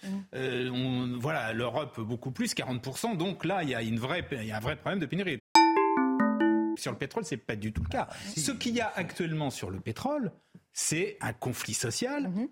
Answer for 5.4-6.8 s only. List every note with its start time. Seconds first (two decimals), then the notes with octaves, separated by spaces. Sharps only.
5.55 E4 A5
5.77 G4
5.97 C4
6.20 A3
6.40 E4